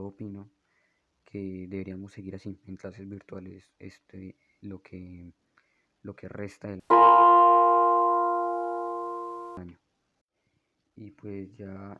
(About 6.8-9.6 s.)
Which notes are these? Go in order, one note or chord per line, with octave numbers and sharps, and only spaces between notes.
F4 A#4 G#5 B5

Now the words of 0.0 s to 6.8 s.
opino que deberíamos seguir así en clases virtuales este lo que lo que resta del